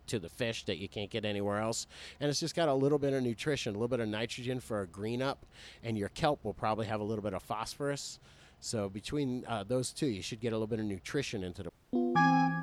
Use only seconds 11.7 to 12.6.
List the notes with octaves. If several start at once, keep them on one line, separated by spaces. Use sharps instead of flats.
B3 F4
E3 C4 G#5 D6 G#6